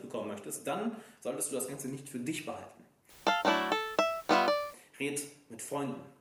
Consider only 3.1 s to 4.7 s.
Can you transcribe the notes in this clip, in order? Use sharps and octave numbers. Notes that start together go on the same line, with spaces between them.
A4 F5
F#3 A3 D4 E4
A4
E5
G3 B3 F4 E5
D5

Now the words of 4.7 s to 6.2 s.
Red mit Freunden,